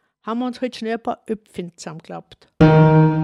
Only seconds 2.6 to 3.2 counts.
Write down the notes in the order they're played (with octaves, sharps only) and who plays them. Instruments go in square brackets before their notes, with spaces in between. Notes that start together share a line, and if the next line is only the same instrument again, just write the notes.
[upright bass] D#3